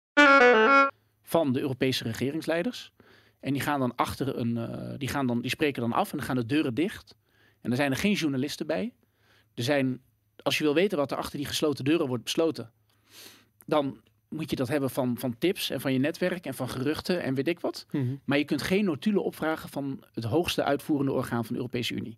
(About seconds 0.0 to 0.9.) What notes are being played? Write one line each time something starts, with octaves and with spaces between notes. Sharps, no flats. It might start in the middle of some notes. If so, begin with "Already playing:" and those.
D4
C#4
B3
A3
C#4